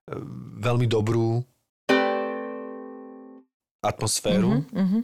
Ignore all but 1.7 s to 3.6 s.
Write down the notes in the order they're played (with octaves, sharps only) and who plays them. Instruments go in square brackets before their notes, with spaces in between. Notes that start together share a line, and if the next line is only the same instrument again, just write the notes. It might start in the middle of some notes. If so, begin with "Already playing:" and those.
[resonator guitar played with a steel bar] A3 C4 G4 B4 D5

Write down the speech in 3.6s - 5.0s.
atmosféru.